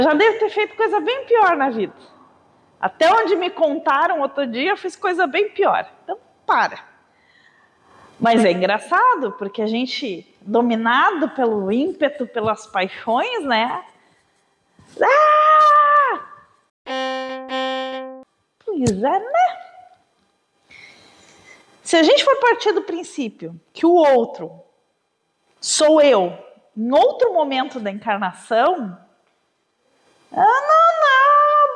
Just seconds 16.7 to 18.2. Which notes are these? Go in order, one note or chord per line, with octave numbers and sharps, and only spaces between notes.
C4
C4